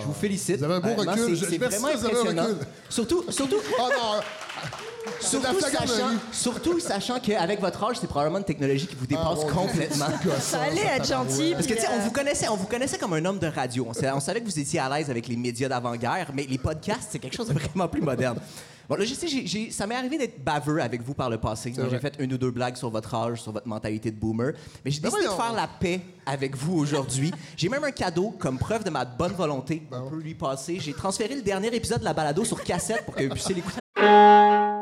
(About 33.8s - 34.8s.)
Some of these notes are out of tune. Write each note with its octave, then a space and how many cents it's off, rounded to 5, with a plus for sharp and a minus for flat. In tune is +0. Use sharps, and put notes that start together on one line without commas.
G#3 +0 D6 -35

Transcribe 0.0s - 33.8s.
je vous félicite. Vous avez un beau recul. c'est- vraiment impressionnant. recul. Surtout, surtout, Oh non! Surtout sachant, surtout sachant qu'avec votre âge, c'est probablement une technologie qui vous dépasse Ah, complètement. Ça allait être gentil. Parce que, tu sais, on euh, vous connaissait, on vous connaissait comme un homme de radio. On savait, on savait que vous étiez à l'aise avec les médias d'avant-guerre, mais les podcasts, c'est quelque chose de vraiment plus moderne. Bon, là, je sais, ça m'est arrivé d'être baveux avec vous par le passé. J'ai fait une ou deux blagues sur votre âge, sur votre mentalité de boomer. Mais j'ai Ben décidé de faire la paix avec vous aujourd'hui. J'ai même un cadeau comme preuve de ma bonne volonté. On peut lui passer. J'ai transféré le dernier épisode de la balado sur cassette pour que vous puissiez l'écouter